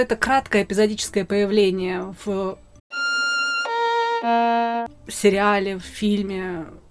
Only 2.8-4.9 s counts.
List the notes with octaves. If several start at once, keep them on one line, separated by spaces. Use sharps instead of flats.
F6
A#4
A#3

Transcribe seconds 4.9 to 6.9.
сериале, в фильме